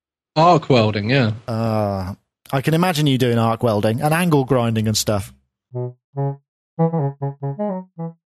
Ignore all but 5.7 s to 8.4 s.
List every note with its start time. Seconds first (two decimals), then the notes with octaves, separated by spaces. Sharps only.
5.73 B2
6.16 C#3
6.79 E3
6.93 E3
7.00 C#3
7.22 C#3
7.42 C#3
7.58 G#3
7.70 F#3
7.98 E3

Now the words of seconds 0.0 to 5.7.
Arc welding, yeah. Uh, I can imagine you doing arc welding and angle grinding and stuff.